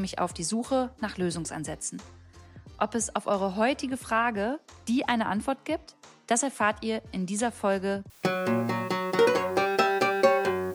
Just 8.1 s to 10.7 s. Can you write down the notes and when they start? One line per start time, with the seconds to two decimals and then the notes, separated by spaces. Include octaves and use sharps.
8.25 F#3
8.47 A#2
8.69 F#3
8.90 F#3
9.13 F#3
9.19 A#4
9.27 B4
9.35 F#2 C#5
9.57 G3 D5
9.79 G3 E5
10.01 G3 D5
10.23 G3 C#5
10.45 F#2